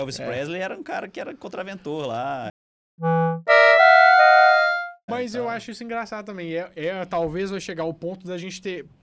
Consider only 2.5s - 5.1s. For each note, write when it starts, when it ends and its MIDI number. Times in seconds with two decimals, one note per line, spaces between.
3.01 3.35 52
3.49 3.73 70
3.49 3.77 74
3.49 4.09 76
3.79 4.91 77
3.79 4.58 78
4.19 4.74 75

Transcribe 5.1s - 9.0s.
Mas eu tal. acho isso engraçado também. É, é- talvez vai chegar ao ponto da gente ter